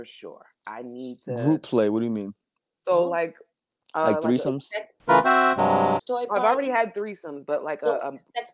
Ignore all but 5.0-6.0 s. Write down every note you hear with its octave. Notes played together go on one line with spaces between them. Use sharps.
C#3 E3 A3 F4 A#4 B4
C4 F#4 C5 E5
G2 C3 F#3 G#3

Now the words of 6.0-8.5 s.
toy I've already had threesomes, but like a, Oh, um, sex